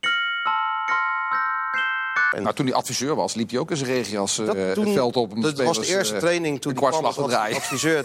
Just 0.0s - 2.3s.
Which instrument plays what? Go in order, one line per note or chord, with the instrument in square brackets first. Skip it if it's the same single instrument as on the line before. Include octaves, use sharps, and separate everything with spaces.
[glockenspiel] F6 A#6 C#7 F#7
A5 C6 E6
C6 F6 A#6 C#7
C6 E6 G6 A#6
G6 C7 E7 G7
D6 F#6 A6 C#7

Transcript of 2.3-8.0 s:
En Nou, toen hij adviseur was, liep hij ook in zijn regenjas eh, dat het veld op. dat was de eerste eh, training toen hij draaien. adviseur.